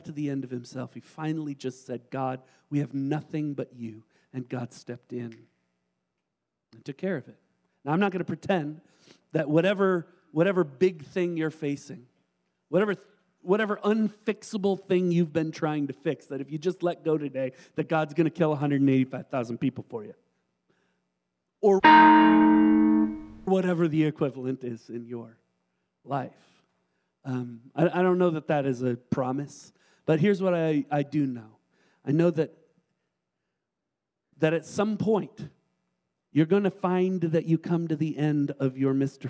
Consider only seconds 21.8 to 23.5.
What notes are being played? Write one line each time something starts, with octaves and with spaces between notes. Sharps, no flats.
A3 D#4 A#5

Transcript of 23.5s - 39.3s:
whatever the equivalent is in your life. Um, I, I don't know that that is a promise, but here's what I, I do know I know that, that at some point, you're going to find that you come to the end of your Mr.